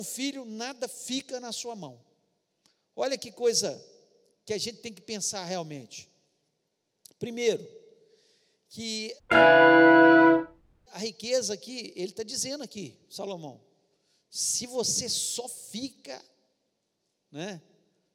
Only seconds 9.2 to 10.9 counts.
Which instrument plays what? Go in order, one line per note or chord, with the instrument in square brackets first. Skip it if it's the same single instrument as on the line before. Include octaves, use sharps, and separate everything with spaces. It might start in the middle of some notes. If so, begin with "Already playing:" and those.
[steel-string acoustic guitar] C#3 E3 D4 [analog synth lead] E4 [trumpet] B4 [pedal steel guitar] F5 G#5